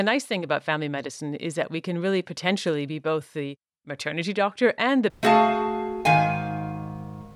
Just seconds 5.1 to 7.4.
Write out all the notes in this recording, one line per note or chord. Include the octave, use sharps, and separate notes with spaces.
A3 F#4 G#4 F5 A5
G#2 D#3 F5 G#5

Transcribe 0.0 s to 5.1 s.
the nice thing about family medicine is that we can really potentially be both the maternity doctor and the